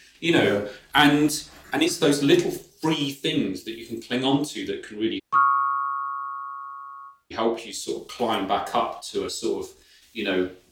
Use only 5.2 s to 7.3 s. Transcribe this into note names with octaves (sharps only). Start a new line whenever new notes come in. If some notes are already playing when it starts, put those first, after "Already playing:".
C#6 D#6 F6